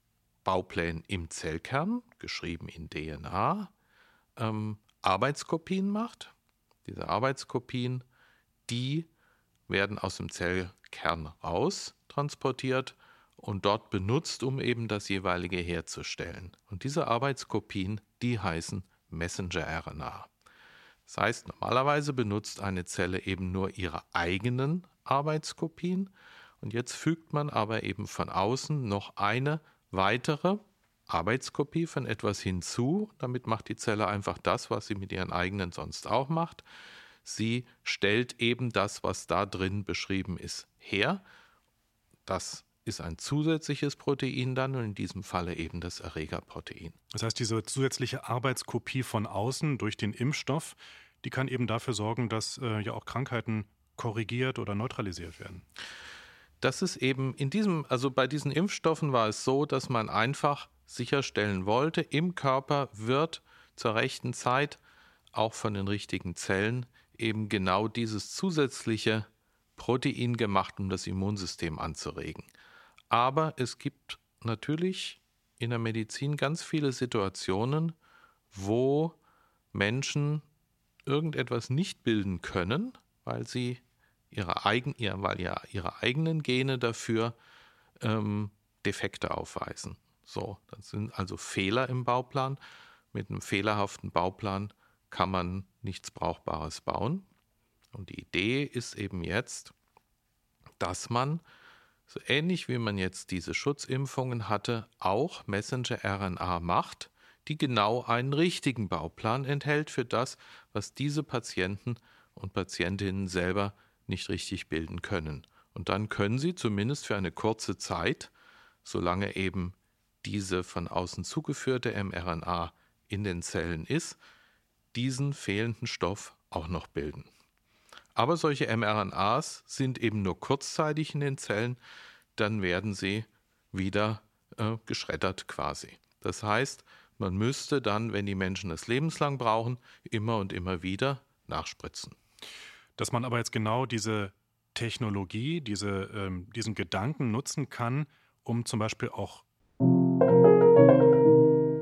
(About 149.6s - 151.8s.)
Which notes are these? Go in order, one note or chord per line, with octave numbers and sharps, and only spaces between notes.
C3 F3
C5
C3 F3 A#4
G#4
A#4
C3 D#3 C#5
C5
A#4
A#4
C3 D#3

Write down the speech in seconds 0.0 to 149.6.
Bauplänen im Zellkern, geschrieben in DNA, ähm, Arbeitskopien macht. Diese Arbeitskopien, die werden aus dem Zellkern raus transportiert und dort benutzt, um eben das jeweilige herzustellen. Und diese Arbeitskopien, die heißen Messenger-RNA. Das heißt, normalerweise benutzt eine Zelle eben nur ihre eigenen Arbeitskopien und jetzt fügt man aber eben von außen noch eine weitere Arbeitskopie von etwas hinzu. Damit macht die Zelle einfach das, was sie mit ihren eigenen sonst auch macht. Sie stellt eben das, was da drin beschrieben ist, her. Das ist ein zusätzliches Protein dann und in diesem Falle eben das Erregerprotein. Das heißt, diese zusätzliche Arbeitskopie von außen durch den Impfstoff, die kann eben dafür sorgen, dass äh, ja auch Krankheiten korrigiert oder neutralisiert werden. Das ist eben in diesem, also bei diesen Impfstoffen war es so, dass man einfach sicherstellen wollte, im Körper wird zur rechten Zeit auch von den richtigen Zellen eben genau dieses zusätzliche Protein gemacht, um das Immunsystem anzuregen. Aber es gibt natürlich in der Medizin ganz viele Situationen, wo Menschen irgendetwas nicht bilden können, weil sie ihre, eigen, weil ja ihre eigenen Gene dafür ähm, Defekte aufweisen. So, das sind also Fehler im Bauplan. Mit einem fehlerhaften Bauplan kann man nichts Brauchbares bauen. Und die Idee ist eben jetzt, dass man, so ähnlich wie man jetzt diese Schutzimpfungen hatte, auch Messenger-RNA macht, die genau einen richtigen Bauplan enthält für das, was diese Patienten und Patientinnen selber nicht richtig bilden können. Und dann können sie zumindest für eine kurze Zeit, solange eben diese von außen zugeführte mRNA in den Zellen ist, diesen fehlenden Stoff auch noch bilden. Aber solche mRNAs sind eben nur kurzzeitig in den Zellen, dann werden sie wieder äh, geschreddert quasi. Das heißt, man müsste dann, wenn die Menschen es lebenslang brauchen, immer und immer wieder nachspritzen. Dass man aber jetzt genau diese Technologie, diese, ähm, diesen Gedanken nutzen kann, um zum Beispiel auch